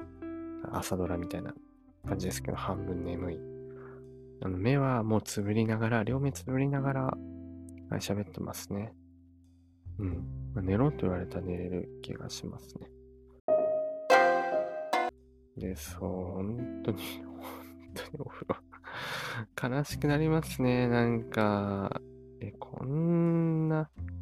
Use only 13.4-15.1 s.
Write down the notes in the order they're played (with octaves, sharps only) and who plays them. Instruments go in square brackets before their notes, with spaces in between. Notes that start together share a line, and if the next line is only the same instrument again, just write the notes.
[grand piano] D#5
D#5
[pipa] F3 C4 G4 C5 [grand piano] F5
[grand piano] D#5
[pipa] B3 F4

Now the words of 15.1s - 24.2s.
で、そう、本当に、本当にお風呂、悲しくなりますね。なんか、え、こんな、